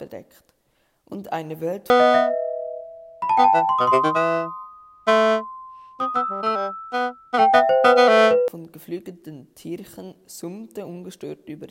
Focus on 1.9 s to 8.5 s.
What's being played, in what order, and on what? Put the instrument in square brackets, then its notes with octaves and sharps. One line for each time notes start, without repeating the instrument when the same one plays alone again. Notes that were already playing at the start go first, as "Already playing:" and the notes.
Already playing: [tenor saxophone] B3 [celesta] B4
[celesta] D#5
E5
B5
A5
[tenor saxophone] B3 [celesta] G5
[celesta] A5
[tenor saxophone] E3
[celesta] C6
[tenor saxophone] B2 [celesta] D#6
[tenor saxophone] C3 [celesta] C6
[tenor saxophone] D#3
[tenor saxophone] E3 [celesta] D#6
[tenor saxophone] A3 [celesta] C6
[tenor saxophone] C4 [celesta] D#6
[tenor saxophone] B3 [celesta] E6
[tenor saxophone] G3
[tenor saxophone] A3 [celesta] E6
[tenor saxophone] G3
B3
B3
[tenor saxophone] A3 [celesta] G5
[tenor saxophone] B3 [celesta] E5
[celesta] C5
[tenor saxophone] B3 [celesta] B4
[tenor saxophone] B3
A3
[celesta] B4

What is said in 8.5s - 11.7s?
von geflügelten Tierchen summte ungestört über